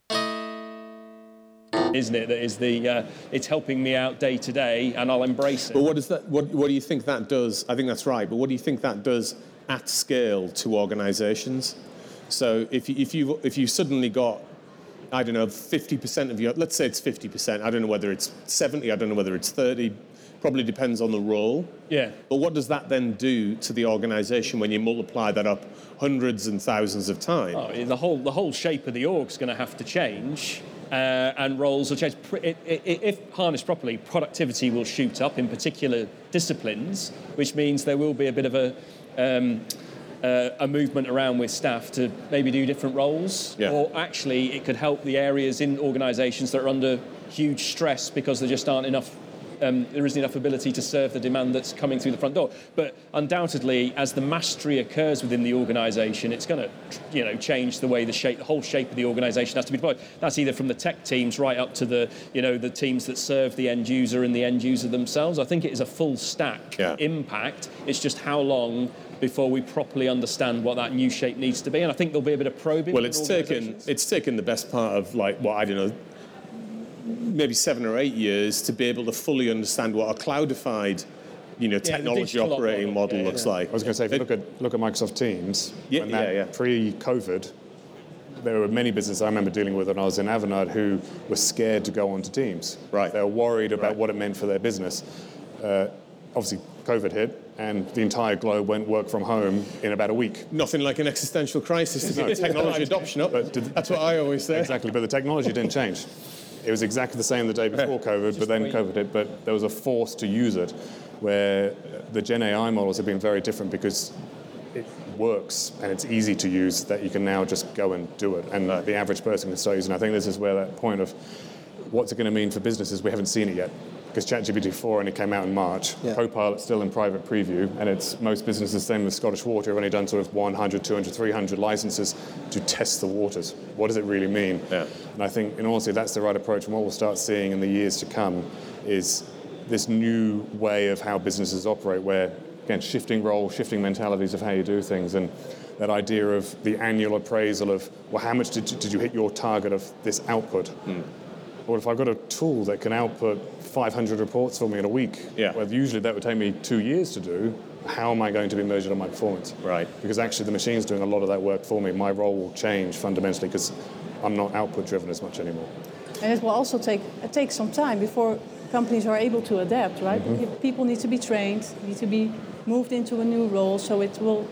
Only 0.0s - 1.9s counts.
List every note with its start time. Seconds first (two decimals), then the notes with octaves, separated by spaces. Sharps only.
0.10 A3 E4 D#5
1.73 E2 A2 E4 F4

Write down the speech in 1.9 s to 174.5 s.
isn't it? That is the uh, it's helping me out day to day, and I'll embrace it. But what does that? What, what do you think that does? I think that's right. But what do you think that does at scale to organisations? So if you, if you if you suddenly got I don't know, 50% of your, let's say it's 50%, I don't know whether it's 70, I don't know whether it's 30, probably depends on the role. Yeah. But what does that then do to the organisation when you multiply that up hundreds and thousands of times? Oh, the whole the whole shape of the org is going to have to change, uh, and roles will change. It- it- If harnessed properly, productivity will shoot up in particular disciplines, which means there will be a bit of a um, uh, a movement around with staff to maybe do different roles, Yeah. or actually it could help the areas in organisations that are under huge stress because there just aren't enough. Um, there isn't enough ability to serve the demand that's coming through the front door. But undoubtedly, as the mastery occurs within the organisation, it's going to, you know, change the way the shape, the whole shape of the organisation has to be deployed. That's either from the tech teams right up to the, you know, the teams that serve the end user and the end user themselves. I think it is a full stack Yeah. impact. It's just how long before we properly understand what that new shape needs to be. And I think there'll be a bit of probing. Well, it's taken it's taken the best part of like what I don't know, maybe seven or eight years to be able to fully understand what a cloudified, you know, the technology digital operating model, model yeah, looks yeah. like. I was going to say, if you look at look at Microsoft Teams, Yeah, when yeah, that- yeah. pre-COVID, there were many businesses I remember dealing with when I was in Avanade who were scared to go onto Teams. Right. They were worried about Right. what it meant for their business. Uh, obviously, COVID hit, and the entire globe went work from home in about a week. Nothing like an existential crisis to No. get technology adoption up. But did- That's what I always say. Exactly, but the technology didn't change. It was exactly the same the day before COVID, but then COVID hit. But there was a force to use it, where the Gen AI models have been very different because it works and it's easy to use. That you can now just go and do it, and uh, the average person can start using. I think this is where that point of what's it going to mean for businesses? We haven't seen it yet. Because ChatGPT 4 only came out in March. Yeah. Copilot's still in private preview, and it's most businesses, same with Scottish Water, have only done sort of 100, 200, 300 licenses to test the waters. What does it really mean? Yeah. And I think, in honesty, that's the right approach. And what we'll start seeing in the years to come is this new way of how businesses operate, where, again, shifting roles, shifting mentalities of how you do things, and that idea of the annual appraisal of, well, how much did you, did you hit your target of this output? Hmm. Or if I've got a tool that can output 500 reports for me in a week, Yeah. well, usually that would take me two years to do. How am I going to be measured on my performance? Right. Because actually, the machine's doing a lot of that work for me. My role will change fundamentally because I'm not output driven as much anymore. And it will also take it takes some time before companies are able to adapt, right? Mm-hmm. People need to be trained, need to be moved into a new role, so it will